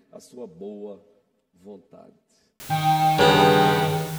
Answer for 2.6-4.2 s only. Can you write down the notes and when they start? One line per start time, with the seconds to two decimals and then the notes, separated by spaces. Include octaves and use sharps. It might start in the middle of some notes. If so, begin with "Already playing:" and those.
2.70 D#3 G5
3.19 G2 C#3 B3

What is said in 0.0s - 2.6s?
a sua boa vontade.